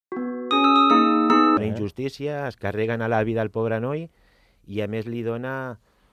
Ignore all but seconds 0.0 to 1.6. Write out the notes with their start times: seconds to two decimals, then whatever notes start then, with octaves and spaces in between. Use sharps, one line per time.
0.12 B3 F#4
0.51 C#4 G#4 D#6
0.64 E6
0.76 D#6
0.90 A#3 D#4 G#4 E6
1.29 B3 D#4 G#4 E6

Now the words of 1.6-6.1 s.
una injustícia, es carreguen a l'avi del pobre noi i a més li dona